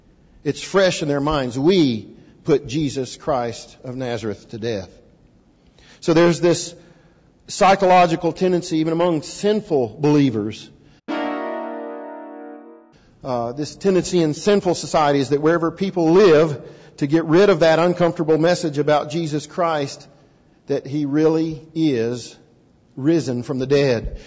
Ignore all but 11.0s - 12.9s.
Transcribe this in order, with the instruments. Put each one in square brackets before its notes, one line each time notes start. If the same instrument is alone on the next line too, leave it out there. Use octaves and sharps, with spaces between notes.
[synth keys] A#3 D4 E4 F#4 A#4 D#5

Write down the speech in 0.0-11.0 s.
It's fresh in their minds. We put Jesus Christ of Nazareth to death. So there's this psychological tendency even among sinful believers,